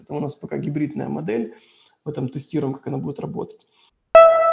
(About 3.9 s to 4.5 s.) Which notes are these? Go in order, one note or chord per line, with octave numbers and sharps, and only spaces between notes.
E5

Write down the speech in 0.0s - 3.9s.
Это у нас пока гибридная модель, мы там тестируем, как она будет работать.